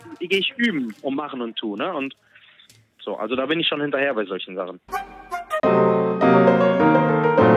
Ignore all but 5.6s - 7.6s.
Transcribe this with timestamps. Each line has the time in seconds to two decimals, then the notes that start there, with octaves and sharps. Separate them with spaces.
5.63 C3 F#3 A3 C4 D#5
6.21 C3 F#3 A#3 D#5
6.34 C#5
6.47 C5
6.61 C#5
6.80 D#3 A#3 D#4 A#4
6.95 C5
7.09 A4
7.24 A#4
7.37 A#2 F#3 A3 C4 D#4 C5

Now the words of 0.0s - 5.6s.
ich, geh ich üben und machen und tun. Ne? Und so, also da bin ich schon hinterher bei solchen Sachen.